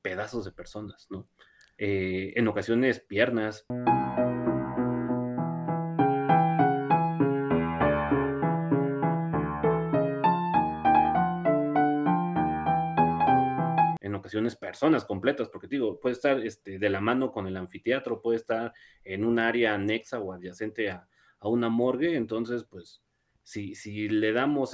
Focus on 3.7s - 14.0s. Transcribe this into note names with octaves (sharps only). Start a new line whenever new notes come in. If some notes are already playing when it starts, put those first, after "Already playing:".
Already playing: B2
C2 G#5
B2 D#5
C2
B2
B2
E3
E3
C#3 G5
E3 G5
C#3 F#5
E3 G#5
C#3
E2
D2 D5
C#3
E3
C#3
E3
D2
E3 A4
C#3 D#5
F3 A5
D#2 G#5
D#2 G5
G#5
G5
F3 F#5
D3 E5
D3 F#5
F3 G5
D#2 G5
E3 G5
E2 G#5
G#5
C3 G5
E3
G#5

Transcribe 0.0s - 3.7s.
pedazos de personas, ¿no? Eh, en ocasiones piernas,